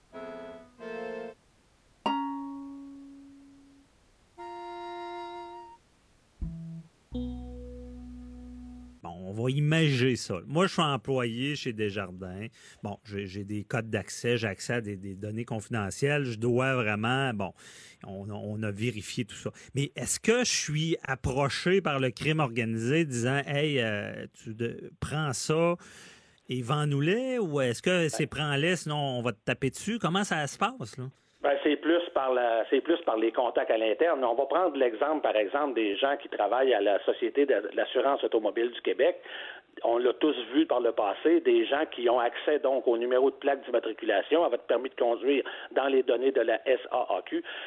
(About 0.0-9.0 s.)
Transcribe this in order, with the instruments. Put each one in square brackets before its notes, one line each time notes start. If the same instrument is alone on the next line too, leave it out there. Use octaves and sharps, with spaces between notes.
[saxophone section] F2 G#3 E5 [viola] B3
[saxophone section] F3 A3 [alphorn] A#3 [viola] A4 C5
[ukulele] C#4 A#5
[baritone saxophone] F4 [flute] A#5
[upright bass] E3
[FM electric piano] B1 B3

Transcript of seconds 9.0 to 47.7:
Bon, on va imaginer ça. Moi, je suis employé chez Desjardins. Bon, j'ai des codes d'accès, j'ai accès à des, données confidentielles. Je dois vraiment, bon, on, a vérifié tout ça. Mais est-ce que je suis approché par le crime organisé disant, hey, euh, tu prends ça et vends-nous-les ou est-ce que c'est prends-les sinon on va te taper dessus? Comment ça se passe, là? Ben, c'est plus par la, c'est plus par les contacts à l'interne. On va prendre l'exemple, par exemple, des gens qui travaillent à la Société de l'assurance automobile du Québec on l'a tous vu par le passé, des gens qui ont accès donc au numéro de plaque d'immatriculation, à votre permis de conduire dans les données de la SAAQ.